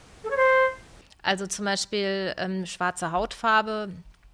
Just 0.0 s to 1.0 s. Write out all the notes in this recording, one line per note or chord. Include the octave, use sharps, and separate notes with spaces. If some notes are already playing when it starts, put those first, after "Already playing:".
A4
C#5
C5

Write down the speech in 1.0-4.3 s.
Also zum Beispiel ähm, schwarze Hautfarbe